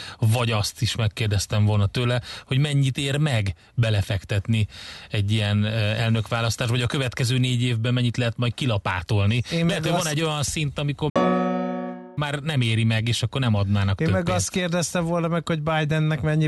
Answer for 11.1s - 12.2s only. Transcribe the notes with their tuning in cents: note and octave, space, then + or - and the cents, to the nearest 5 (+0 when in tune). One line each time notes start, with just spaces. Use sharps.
F#3 -30 B3 +0 C#5 +35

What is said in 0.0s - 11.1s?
vagy azt is megkérdeztem volna tőle, hogy mennyit ér meg belefektetni egy ilyen eh, elnökválasztás, vagy a következő négy évben mennyit lehet majd kilapátolni. Én Lehet, hogy meg van azt- egy olyan szint, amikor